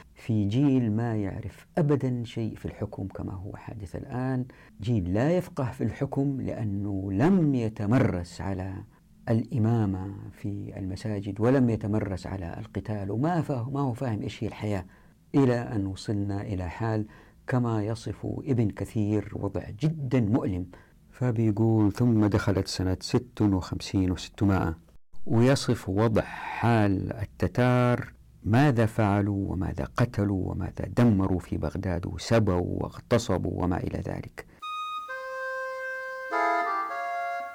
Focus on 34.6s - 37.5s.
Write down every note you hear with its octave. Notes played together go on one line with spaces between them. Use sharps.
D#6
C5
E4 G#4 A4 F5
G4
C#5 F5